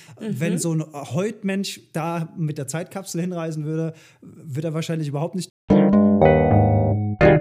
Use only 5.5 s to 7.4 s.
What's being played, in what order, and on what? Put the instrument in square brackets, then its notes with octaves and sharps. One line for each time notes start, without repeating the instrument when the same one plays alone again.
[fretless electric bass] D3 D#3 F3 [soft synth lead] G3
[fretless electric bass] G2 [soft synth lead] G#3
[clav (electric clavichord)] D#2 B4 [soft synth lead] F#5
[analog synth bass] G#2
[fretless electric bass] E1 C2 G3 [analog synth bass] D#3 [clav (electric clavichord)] F4 F#4 G#4 [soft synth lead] D5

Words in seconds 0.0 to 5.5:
Mhm. Wenn so ein Heutmensch da mit der Zeitkapsel hinreisen würde, würde er wahrscheinlich überhaupt nicht